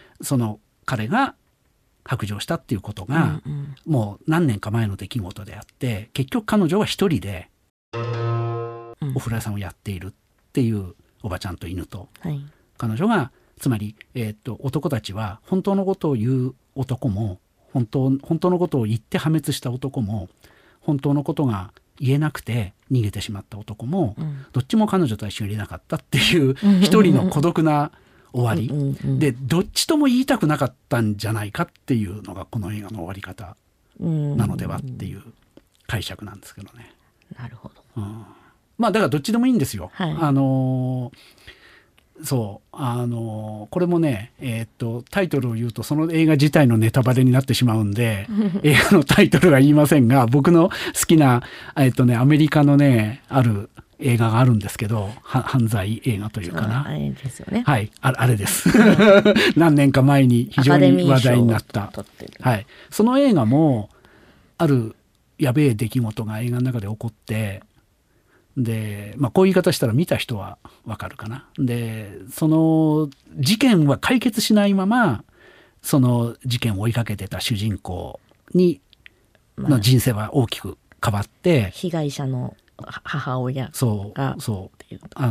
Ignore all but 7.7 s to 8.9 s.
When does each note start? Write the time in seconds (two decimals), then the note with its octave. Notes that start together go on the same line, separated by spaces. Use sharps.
7.93 A#2
8.03 B2
8.13 A#2